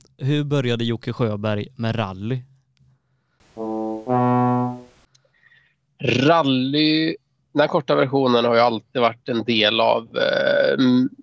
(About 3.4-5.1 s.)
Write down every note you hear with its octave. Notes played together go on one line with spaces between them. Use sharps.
A2
B2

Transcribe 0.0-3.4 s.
hur började Jocke Sjöberg med rally?